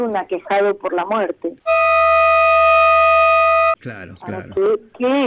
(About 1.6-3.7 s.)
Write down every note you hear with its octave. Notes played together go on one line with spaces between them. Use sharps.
E5 D#6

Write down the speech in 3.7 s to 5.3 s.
Claro, claro. que, que